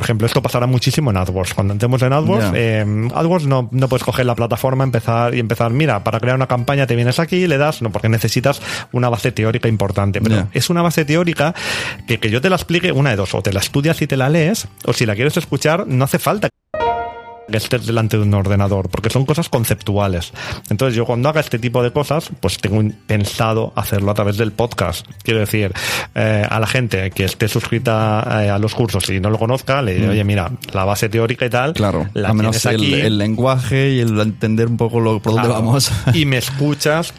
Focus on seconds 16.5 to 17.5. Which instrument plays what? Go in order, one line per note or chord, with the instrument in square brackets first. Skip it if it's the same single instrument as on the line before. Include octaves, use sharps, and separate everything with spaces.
[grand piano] D#5
A#4
F5